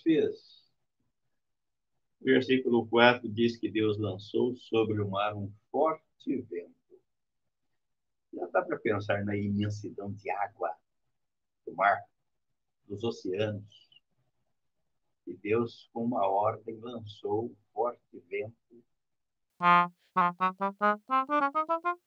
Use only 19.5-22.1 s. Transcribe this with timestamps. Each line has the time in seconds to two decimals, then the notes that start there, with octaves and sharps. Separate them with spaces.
19.62 F3
20.17 F#3
20.21 F3
20.41 F#3
20.61 G3
20.81 G#3
21.11 C4
21.30 D4
21.40 C#4
21.55 D#4
21.70 E4
21.85 F4